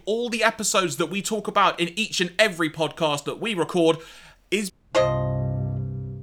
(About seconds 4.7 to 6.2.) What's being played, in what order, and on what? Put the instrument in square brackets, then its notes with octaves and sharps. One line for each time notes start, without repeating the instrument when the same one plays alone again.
[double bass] C2 G2 [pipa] F3 C5 D#5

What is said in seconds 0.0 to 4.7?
all the episodes that we talk about in each and every podcast that we record is